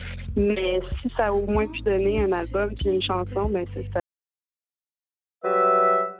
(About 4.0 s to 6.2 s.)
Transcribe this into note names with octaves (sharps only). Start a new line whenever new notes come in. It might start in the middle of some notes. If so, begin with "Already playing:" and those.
F#3 G3 B4 E5